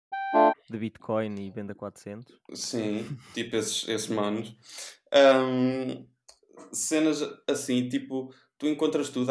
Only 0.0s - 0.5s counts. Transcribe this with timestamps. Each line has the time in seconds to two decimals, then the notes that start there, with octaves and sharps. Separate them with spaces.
0.13 G5
0.34 A3 D4 F4